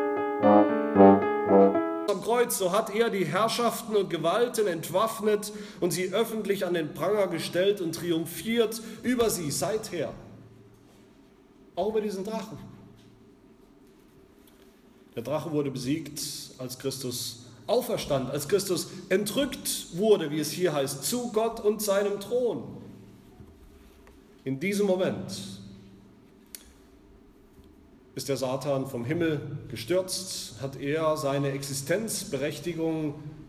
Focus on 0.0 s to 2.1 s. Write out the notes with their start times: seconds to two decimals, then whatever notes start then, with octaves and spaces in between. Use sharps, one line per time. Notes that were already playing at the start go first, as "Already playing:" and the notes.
Already playing: D4 G#4
0.17 G#4
0.43 G#2 D4
0.69 A3
0.95 G2 G#4
1.22 G#4
1.48 G2 E4
1.74 E4